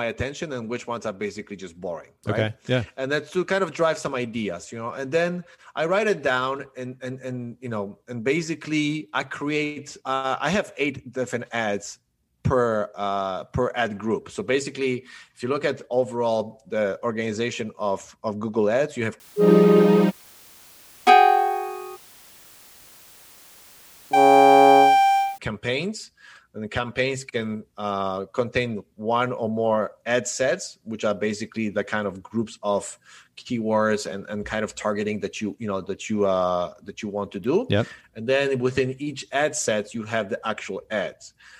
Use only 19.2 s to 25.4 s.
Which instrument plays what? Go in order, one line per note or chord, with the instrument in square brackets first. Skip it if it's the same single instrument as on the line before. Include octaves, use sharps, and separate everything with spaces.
[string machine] F3 G3 D#4 [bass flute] G#4
[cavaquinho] F#4 G#4 G5
[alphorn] C#3 [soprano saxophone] G5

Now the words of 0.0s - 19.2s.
my attention and which ones are basically just boring right? okay yeah and that's to kind of drive some ideas you know and then i write it down and and and you know and basically i create uh, i have eight different ads per uh, per ad group. So basically, if you look at overall the organization of of Google Ads, you have